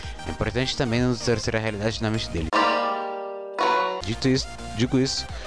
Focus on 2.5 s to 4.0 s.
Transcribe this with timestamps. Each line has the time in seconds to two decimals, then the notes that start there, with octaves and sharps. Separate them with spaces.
2.53 G3 G#3 A#3 G4 D5
3.59 F#3 F#4 B4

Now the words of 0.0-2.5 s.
É importante também não distorcer a realidade na mente dele.